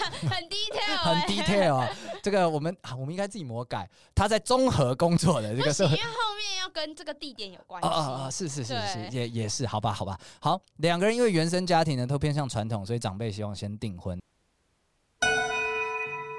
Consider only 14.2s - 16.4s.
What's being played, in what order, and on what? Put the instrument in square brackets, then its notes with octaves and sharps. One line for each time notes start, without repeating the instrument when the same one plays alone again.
[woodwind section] A4 B5 [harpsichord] F#5 [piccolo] D#7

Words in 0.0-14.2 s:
很 detail，很 detail 啊。这个我们啊，我们应该自己魔改。他在综合工作的这个社会，因为后面要跟这个地点有关系啊啊啊！是是是是，也也是，好吧好吧。好，两个人因为原生家庭呢都偏向传统，所以长辈希望先订婚。